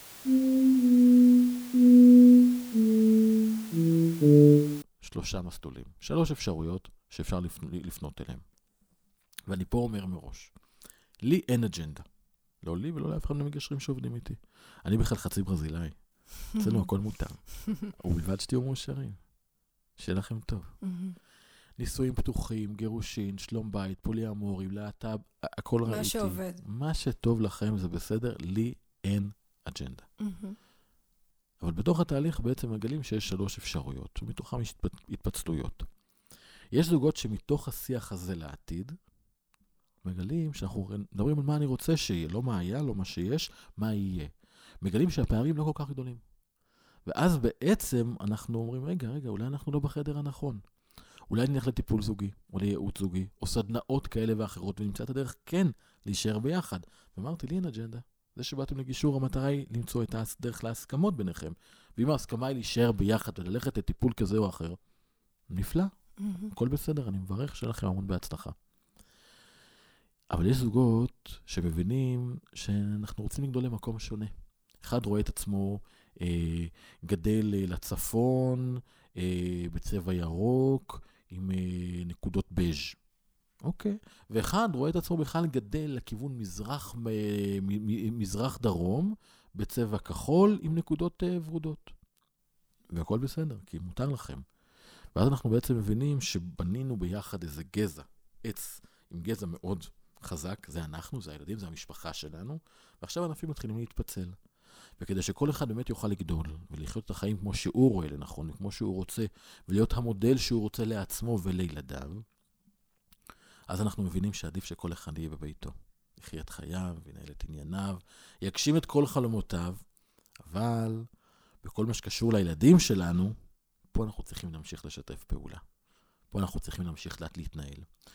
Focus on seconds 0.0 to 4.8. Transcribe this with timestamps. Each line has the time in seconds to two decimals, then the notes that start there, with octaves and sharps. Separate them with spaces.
0.27 C4
0.76 B3
1.75 B3
2.74 A3
3.73 E3
4.22 D3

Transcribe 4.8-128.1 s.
שלושה מסלולים, שלוש אפשרויות שאפשר לפנות אליהם. ואני פה אומר מראש, לי אין אג'נדה. לא לי ולא לאף אחד מהמגשרים שעובדים איתי. אני בכלל חצי ברזילאי. אצלנו הכל מותר. ובלבד שתהיו מאושרים. שיהיה לכם טוב. נישואים פתוחים, גירושין, שלום בית, פולי אמורים, להט"ב, הכל ראיתי. מה שעובד. מה שטוב לכם זה בסדר, לי אין אג'נדה. אבל בתוך התהליך בעצם מגלים שיש שלוש אפשרויות, ומתוכן יש התפצלויות. יש זוגות שמתוך השיח הזה לעתיד, מגלים שאנחנו מדברים על מה אני רוצה שיהיה, לא מה היה, לא מה שיש, מה יהיה. מגלים שהפערים לא כל כך גדולים. ואז בעצם אנחנו אומרים, רגע, רגע, אולי אנחנו לא בחדר הנכון. אולי נלך לטיפול זוגי, או לייעוץ זוגי, או סדנאות כאלה ואחרות, ונמצא את הדרך כן להישאר ביחד. ואמרתי, לי אין אג'נדה. זה שבאתם לגישור, המטרה היא למצוא את הדרך להסכמות ביניכם. ואם ההסכמה היא להישאר ביחד וללכת לטיפול כזה או אחר, נפלא, הכל בסדר, אני מברך שיהיה לכם המון בהצלחה. אבל יש זוגות שמבינים שאנחנו רוצים לגדול למקום שונה. אחד רואה את עצמו גדל אה, לצפון, אה, בצבע ירוק, עם אה, נקודות בז'. אוקיי. ואחד רואה את עצמו בכלל גדל לכיוון מזרח, מזרח דרום, בצבע כחול, עם נקודות אה, ורודות. והכל בסדר, כי מותר לכם. ואז אנחנו בעצם מבינים שבנינו ביחד איזה גזע, עץ עם גזע מאוד חזק, זה אנחנו, זה הילדים, זה המשפחה שלנו, ועכשיו הענפים מתחילים להתפצל. וכדי שכל אחד באמת יוכל לגדול ולחיות את החיים כמו שהוא רואה לנכון, כמו שהוא רוצה, ולהיות המודל שהוא רוצה לעצמו ולילדיו, אז אנחנו מבינים שעדיף שכל אחד יהיה בביתו. יחיה את חייו, ינהל את ענייניו, יגשים את כל חלומותיו, אבל בכל מה שקשור לילדים שלנו, פה אנחנו צריכים להמשיך לשתף פעולה. פה אנחנו צריכים להמשיך לאט להתנהל.